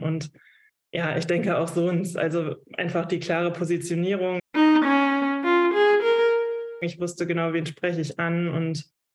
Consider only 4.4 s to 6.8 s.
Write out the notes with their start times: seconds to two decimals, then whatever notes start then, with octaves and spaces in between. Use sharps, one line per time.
4.55 D#4
4.85 C#4
5.44 F4
5.73 G#4
6.03 A#4